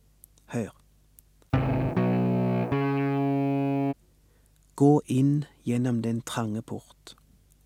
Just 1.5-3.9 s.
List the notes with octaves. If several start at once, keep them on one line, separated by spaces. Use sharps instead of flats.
D1 G#1 C3
B2 F#3
C#3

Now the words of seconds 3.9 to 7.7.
Gå inn gjennom den trange port,